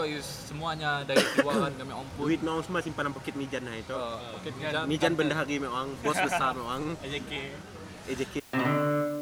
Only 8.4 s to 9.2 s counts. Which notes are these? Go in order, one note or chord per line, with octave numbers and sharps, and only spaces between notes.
C3
B2
D3